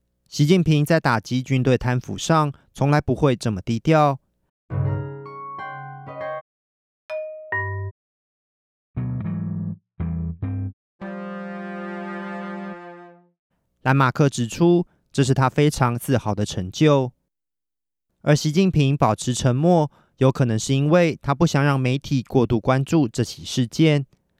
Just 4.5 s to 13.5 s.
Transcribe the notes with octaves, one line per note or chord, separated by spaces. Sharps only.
B1 G2 C#3
G#4 A#5 F6
C#6
F#5 G5 C6
C#4 B4 D#5
C5 G5 C6 C#6 G#6 A#6
D#5
G2
D2 B2 F#3
G#2 E3 F#3 G3
E2 E3 G3
G2 C4
F3 G3